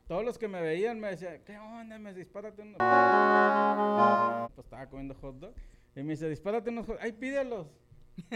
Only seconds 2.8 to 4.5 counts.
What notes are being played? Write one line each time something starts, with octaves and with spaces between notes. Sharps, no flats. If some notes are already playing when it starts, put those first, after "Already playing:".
Already playing: A#2 F#4
C#4
G#3
C#4
G#3
G#3
A#2 F4
A#2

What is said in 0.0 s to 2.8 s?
todos los que me veían me decían, ¿qué onda? Me dispárate uno.